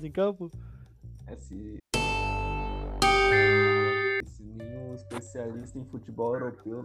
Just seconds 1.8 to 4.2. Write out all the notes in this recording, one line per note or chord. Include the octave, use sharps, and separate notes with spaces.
G1 A4
G4 D#6 G6 C#7
G#2 G6 A6 C7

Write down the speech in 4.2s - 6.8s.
esse nenhum especialista em futebol europeu